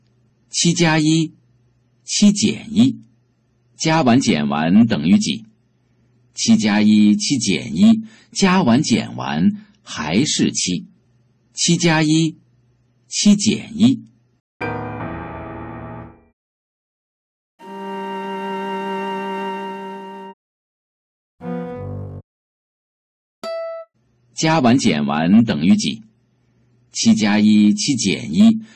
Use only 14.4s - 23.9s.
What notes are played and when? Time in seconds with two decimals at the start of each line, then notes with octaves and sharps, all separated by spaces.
14.61 D1 D#3 B3 A#4 G6 D7
15.00 D#1 A#1 E2
17.64 G3 A#5
21.41 F3 B3
21.76 G1
23.43 E5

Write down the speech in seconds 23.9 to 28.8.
加完减完等于几？七加一七减一，